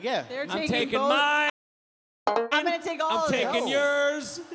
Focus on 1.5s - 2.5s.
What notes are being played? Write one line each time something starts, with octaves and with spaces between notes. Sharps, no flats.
G#3
A#3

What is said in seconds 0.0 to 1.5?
yeah. They're I'm taking taking both- mine.